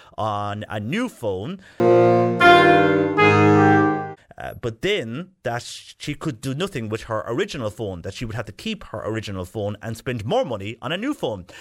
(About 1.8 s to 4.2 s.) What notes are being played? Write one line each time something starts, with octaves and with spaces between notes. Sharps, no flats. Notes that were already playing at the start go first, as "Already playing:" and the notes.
Already playing: A#2 F3
G2 D#3 F4
G#2 D#3 G#4
G4